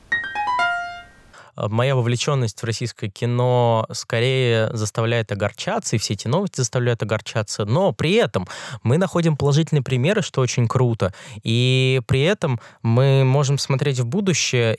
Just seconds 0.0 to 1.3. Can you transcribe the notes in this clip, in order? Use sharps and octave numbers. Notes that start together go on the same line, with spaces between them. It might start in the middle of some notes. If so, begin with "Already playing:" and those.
A#6
G6
G#5
B5
F5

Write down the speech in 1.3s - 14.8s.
моя вовлеченность в российское кино скорее заставляет огорчаться, и все эти новости заставляют огорчаться, но при этом мы находим положительные примеры, что очень круто, и при этом мы можем смотреть в будущее,